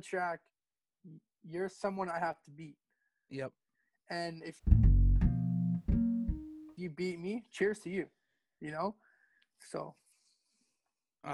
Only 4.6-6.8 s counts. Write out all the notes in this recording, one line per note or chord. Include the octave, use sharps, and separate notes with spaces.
D#2 A2
F#1
B2 F3
F#3 A#3
D#4